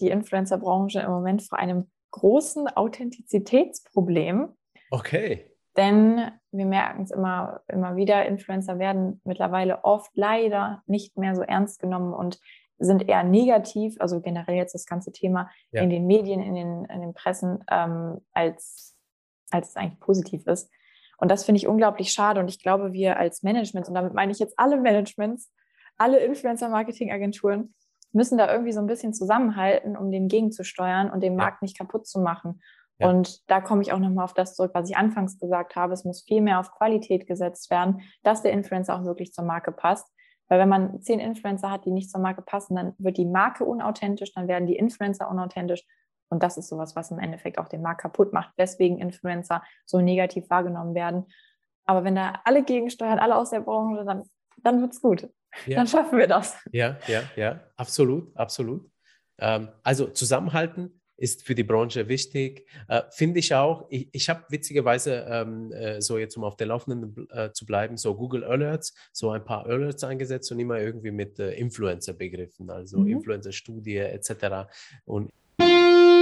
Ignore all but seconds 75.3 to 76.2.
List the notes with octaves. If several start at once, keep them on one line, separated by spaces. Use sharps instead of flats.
F4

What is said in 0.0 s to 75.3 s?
die Influencer-Branche im Moment vor einem großen Authentizitätsproblem. Okay. Denn wir merken es immer, immer wieder, Influencer werden mittlerweile oft leider nicht mehr so ernst genommen und sind eher negativ, also generell jetzt das ganze Thema ja. in den Medien, in den, in den Pressen, ähm, als, als es eigentlich positiv ist. Und das finde ich unglaublich schade. Und ich glaube, wir als Management, und damit meine ich jetzt alle Managements, alle Influencer-Marketing-Agenturen müssen da irgendwie so ein bisschen zusammenhalten, um den gegenzusteuern und den Markt nicht kaputt zu machen. Ja. Und da komme ich auch nochmal auf das zurück, was ich anfangs gesagt habe. Es muss viel mehr auf Qualität gesetzt werden, dass der Influencer auch wirklich zur Marke passt. Weil wenn man zehn Influencer hat, die nicht zur Marke passen, dann wird die Marke unauthentisch, dann werden die Influencer unauthentisch. Und das ist sowas, was im Endeffekt auch den Markt kaputt macht, weswegen Influencer so negativ wahrgenommen werden. Aber wenn da alle gegensteuern, alle aus der Branche, dann, dann wird's gut. Ja. Dann schaffen wir das. Ja, ja, ja, absolut, absolut. Ähm, also zusammenhalten, ist für die Branche wichtig. Äh, Finde ich auch. Ich, ich habe witzigerweise, ähm, äh, so jetzt um auf der Laufenden äh, zu bleiben, so Google Alerts, so ein paar Alerts eingesetzt und immer irgendwie mit äh, Influencer-Begriffen, also mhm. Influencer-Studie etc. und